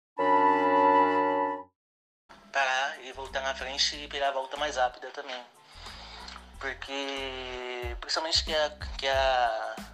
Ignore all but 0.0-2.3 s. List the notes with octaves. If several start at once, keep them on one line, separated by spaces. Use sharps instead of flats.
F#2 C#4 D4 A5 B5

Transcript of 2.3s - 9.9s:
parar e voltar na frente e pegar a volta mais rápida também. Porque principalmente que a, que a,